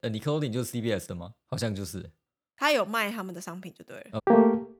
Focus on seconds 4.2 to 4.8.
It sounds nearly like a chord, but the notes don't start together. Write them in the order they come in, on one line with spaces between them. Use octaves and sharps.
G4 A#3 A3